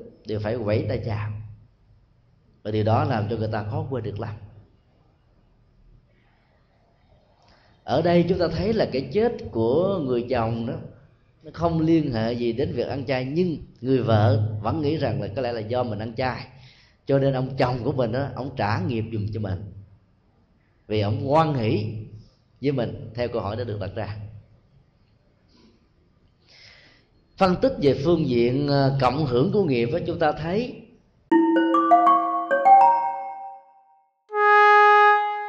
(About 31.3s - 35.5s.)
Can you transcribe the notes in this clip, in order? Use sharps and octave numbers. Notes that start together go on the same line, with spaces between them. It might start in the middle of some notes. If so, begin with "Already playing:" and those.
E4
C5
D6
F5
C#6
C#5
G5
A#5
G#4